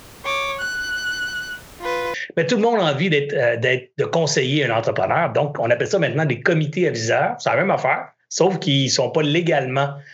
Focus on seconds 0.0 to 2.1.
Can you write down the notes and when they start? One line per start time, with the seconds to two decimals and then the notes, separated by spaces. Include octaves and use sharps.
0.24 C#5 D6
0.59 F#6
1.80 F4 B4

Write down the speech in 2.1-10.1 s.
mais tout le monde a envie d'être, euh, d'être, de conseiller un entrepreneur. Donc, on appelle ça maintenant des comités aviseurs. C'est la même affaire, sauf qu'ils sont pas légalement